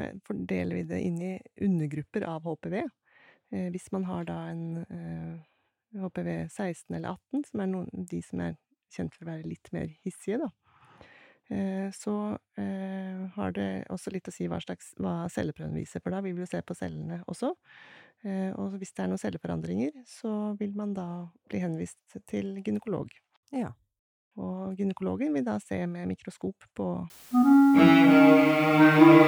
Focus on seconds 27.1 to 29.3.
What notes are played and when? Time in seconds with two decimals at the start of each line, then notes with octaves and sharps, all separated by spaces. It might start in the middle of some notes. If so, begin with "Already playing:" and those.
27.33 B3
27.43 C#4
27.76 E3
28.10 D#3
28.77 D#4
28.99 E4